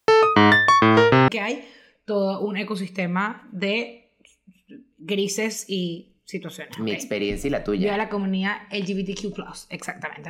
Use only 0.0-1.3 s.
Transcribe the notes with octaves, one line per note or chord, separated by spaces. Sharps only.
A4
D#6
G#2
A6
C#6
A2
A#4
C3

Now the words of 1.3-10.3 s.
que hay todo un ecosistema de grises y situaciones. Mi ¿ok? experiencia y la Yo a tuya. la comunidad LGBTQ+, exactamente.